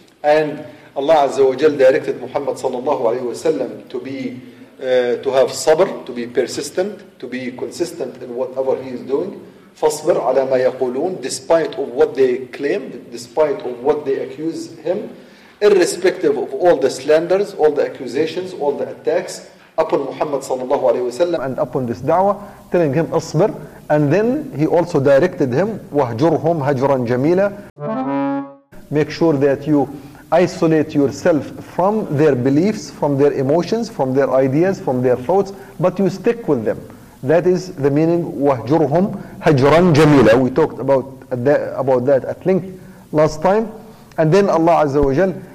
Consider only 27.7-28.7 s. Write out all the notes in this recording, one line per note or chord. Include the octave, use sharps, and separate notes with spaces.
D3
A3
C4
C#3